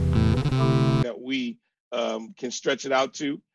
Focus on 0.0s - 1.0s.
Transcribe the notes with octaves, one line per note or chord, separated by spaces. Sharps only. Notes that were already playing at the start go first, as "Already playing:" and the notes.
Already playing: E2 C3 E3
A2
C3
D3
C3
D3 A3 E4 G4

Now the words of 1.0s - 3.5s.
that we um, can stretch it out to.